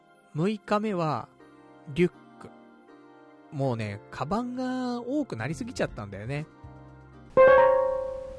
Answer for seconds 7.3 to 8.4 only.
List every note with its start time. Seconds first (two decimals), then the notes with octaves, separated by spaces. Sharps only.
7.37 C5
7.47 C#5
7.58 A#5